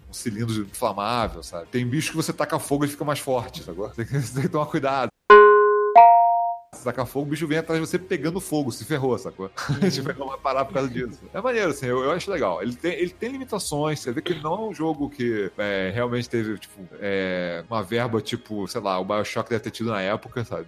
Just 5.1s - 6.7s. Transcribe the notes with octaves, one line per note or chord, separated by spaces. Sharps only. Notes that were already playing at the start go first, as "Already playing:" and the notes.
G#4 C6 F#6
F5 A#5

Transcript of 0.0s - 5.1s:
Cilindro inflamável, sabe? Tem bicho que você taca fogo e fica mais forte, sacou? Tem que, você tem que tomar cuidado.